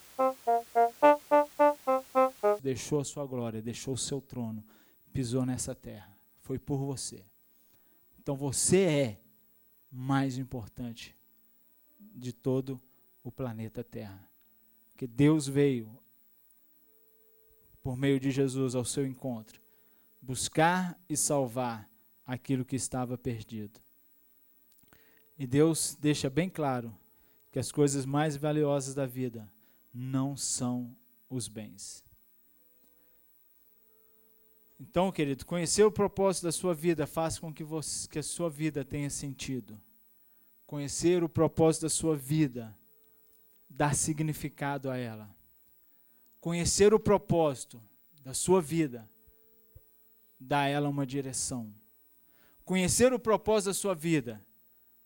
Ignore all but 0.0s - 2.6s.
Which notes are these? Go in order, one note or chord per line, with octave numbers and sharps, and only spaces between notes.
C4
A#3
A#3
D4
D4
D4
C4
C4
G#3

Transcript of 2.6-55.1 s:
deixou a sua glória, deixou o seu trono, pisou nessa terra. Foi por você. Então você é mais importante de todo o planeta Terra. Que Deus veio por meio de Jesus ao seu encontro, buscar e salvar aquilo que estava perdido. E Deus deixa bem claro que as coisas mais valiosas da vida não são os bens. Então, querido, conhecer o propósito da sua vida faz com que, você, que a sua vida tenha sentido. Conhecer o propósito da sua vida dá significado a ela. Conhecer o propósito da sua vida dá a ela uma direção. Conhecer o propósito da sua vida